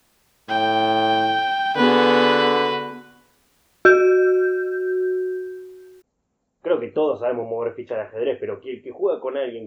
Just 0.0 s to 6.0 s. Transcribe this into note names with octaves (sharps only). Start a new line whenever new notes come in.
A2 G5
D3 B3 F#4 G#4 B4
F#4 G6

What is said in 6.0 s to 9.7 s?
Creo que todos sabemos mover fichas de ajedrez, pero que el que juega con alguien